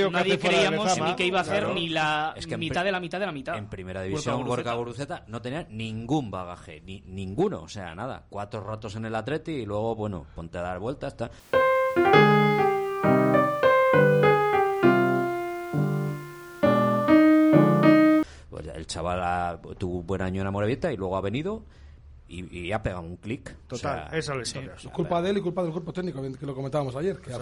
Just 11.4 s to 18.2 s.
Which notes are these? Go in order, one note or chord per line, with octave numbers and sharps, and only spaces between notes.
C5
F4
G4
D3 G#3 G#4
G4
C3 D#3 G3 D#4
D5
C5
D3 G3 B4
G#4
G4
C3 G3 F4
D3 G3
B2 G#3 D4
D#4
D3 F3 G#3 D4
D#4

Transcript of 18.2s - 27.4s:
Pues el chaval ha- tuvo un buen año en Amorebieta y luego ha venido y, y ha pegado un clic. Total, O sea, esa es la historia. Es culpa de él y culpa del cuerpo técnico, que lo comentábamos ayer, que al